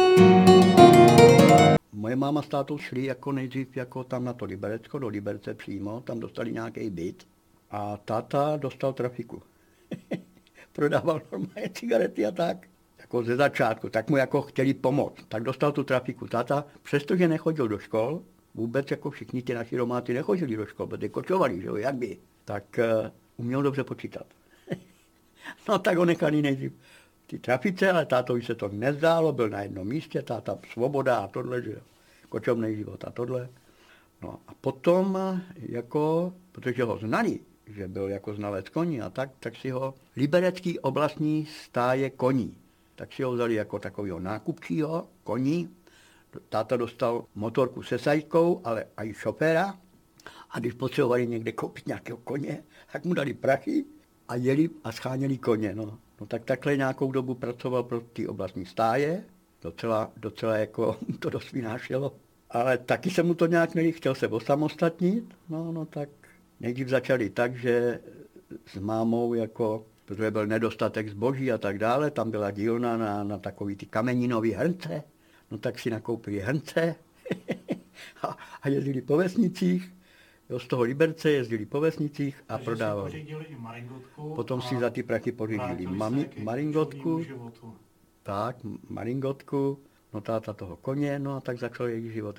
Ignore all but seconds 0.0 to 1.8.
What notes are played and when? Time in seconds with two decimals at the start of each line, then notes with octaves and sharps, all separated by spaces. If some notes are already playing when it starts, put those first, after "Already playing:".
Already playing: F#4
0.17 G#2 F#3 A#3 F4
0.47 F#4
0.62 F#4
0.77 C3 D#3 A#3 D#4 F4
0.93 F4
1.08 G#4
1.18 A#4
1.29 C5
1.38 D#3 G#3 C4 D#4 C#5
1.49 F5
1.58 F#5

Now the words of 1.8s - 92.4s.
moje máma s tátou šli jako nejdřív jako tam na to Liberecko, do Liberce přímo, tam dostali nějaký byt a táta dostal trafiku. Prodával normálně cigarety a tak. Jako ze začátku, tak mu jako chtěli pomoct. Tak dostal tu trafiku. Táta, přestože nechodil do škol, vůbec jako všichni ty naši romáci nechodili do škol, protože kočovali, že jo, jak by, tak uh, uměl dobře počítat. no tak ho nechali nejdřív ty trafice, ale tátovi se to nezdálo, byl na jednom místě, táta svoboda a tohle, že kočovný život a tohle. No a potom, jako, protože ho znali, že byl jako znalec koní a tak, tak si ho liberecký oblastní stáje koní. Tak si ho vzali jako takového nákupčího koní. Táta dostal motorku se sajkou, ale i šoféra. A když potřebovali někde koupit nějakého koně, tak mu dali prachy a jeli a scháněli koně. No. No tak takhle nějakou dobu pracoval pro ty oblastní stáje, docela, docela jako to dost vynášelo. Ale taky se mu to nějak nelí, chtěl se osamostatnit, no, no tak nejdřív začali tak, že s mámou jako, protože byl nedostatek zboží a tak dále, tam byla dílna na, na takový ty kameninový hrnce, no tak si nakoupili hrnce a, a jezdili po vesnicích Jo, z toho Liberce jezdili po vesnicích a Takže prodávali. Si Potom si a za ty prachy pořídili mami, maringotku, tak, maringotku, no táta toho koně, no a tak začal jejich život.